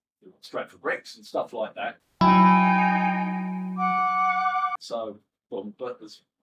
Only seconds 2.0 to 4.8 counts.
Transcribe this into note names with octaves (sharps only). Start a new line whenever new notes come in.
F#3 D#4 E4 G5 G#5
F#5 D6